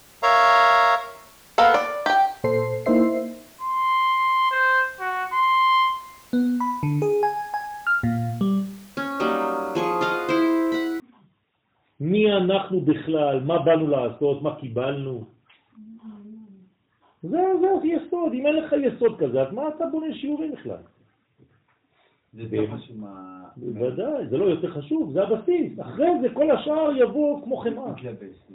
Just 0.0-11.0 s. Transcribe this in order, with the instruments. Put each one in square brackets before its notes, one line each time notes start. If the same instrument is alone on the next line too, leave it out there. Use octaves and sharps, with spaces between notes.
[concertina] A#4 C#5 E5 F5 A#5
[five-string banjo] A#3 B3 A4 F5
D5
G4 G5
[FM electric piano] A#2 A4 C5 C7
A#3 D#4 E4 C5 E5 C7
[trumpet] C6
C5
F#4
C6
[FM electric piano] B3
B5
D3
G#4
G#5
G#5
F6
A#2
G3
[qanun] C#4
F#3 G3 A#3 D#4
F3 G#4 C#6
F4 D#5 F5 F#5
E4 C5
F#5 B5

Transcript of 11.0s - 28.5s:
מי אנחנו בכלל, מה באנו לעשות, מה קיבלנו. זה, זה יסוד, אם אין לך יסוד כזה, אז מה אתה בונה שיעורים בכלל? זה יותר חשוב מה... בוודאי, זה לא יותר חשוב, זה הבסיס. אחרי זה כל השאר יבוא כמו חמאה. מתלבש.